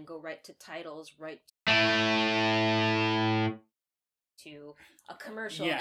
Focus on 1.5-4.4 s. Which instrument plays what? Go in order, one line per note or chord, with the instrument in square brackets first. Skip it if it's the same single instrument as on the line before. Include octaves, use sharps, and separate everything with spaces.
[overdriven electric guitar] A2 A3